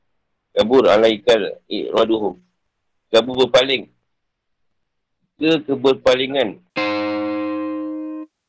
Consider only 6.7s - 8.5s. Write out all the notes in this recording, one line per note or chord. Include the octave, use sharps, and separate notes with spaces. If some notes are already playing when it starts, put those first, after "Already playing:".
D#4 C5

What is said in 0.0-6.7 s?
kabur alaikal i'raduhum. Kamu berpaling ke keberpalingan?